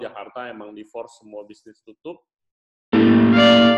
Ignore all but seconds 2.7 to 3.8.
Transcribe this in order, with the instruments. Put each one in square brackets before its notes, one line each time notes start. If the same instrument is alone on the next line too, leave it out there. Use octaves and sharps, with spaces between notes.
[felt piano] A2 [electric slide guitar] A#3 G4 A4
[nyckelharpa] D5 F5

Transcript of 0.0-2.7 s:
Jakarta emang di force semua bisnis tutup